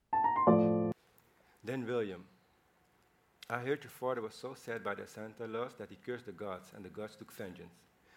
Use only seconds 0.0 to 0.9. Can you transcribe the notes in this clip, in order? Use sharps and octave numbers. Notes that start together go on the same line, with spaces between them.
A5
A#5
C6
A2 F3 A3 D5 D6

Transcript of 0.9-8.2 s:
Then William. I heard your father was so sad by the Santa laws that he cursed the gods, and the gods took vengeance.